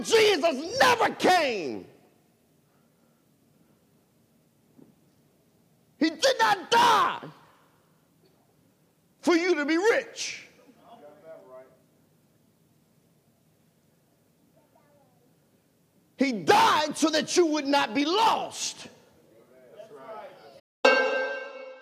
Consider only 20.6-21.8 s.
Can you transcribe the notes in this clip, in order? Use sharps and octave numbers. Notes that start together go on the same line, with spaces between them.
C5 C#5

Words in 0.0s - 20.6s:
Jesus never came, He did not die for you to be rich. He died so that you would not be lost.